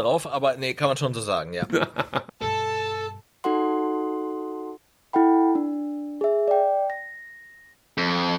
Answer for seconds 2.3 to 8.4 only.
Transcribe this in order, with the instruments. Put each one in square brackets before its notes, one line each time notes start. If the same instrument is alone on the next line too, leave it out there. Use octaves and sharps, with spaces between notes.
[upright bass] G2 B2 [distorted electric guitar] A4 [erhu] A5
[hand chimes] D#4 F#4 A4 F#5 C6
E4 A4 F#5 G5 B5
D4
G#4 E5
D5 G5
A#6
[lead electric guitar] F2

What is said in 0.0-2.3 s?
drauf, aber nee, kann man schon so sagen, ja.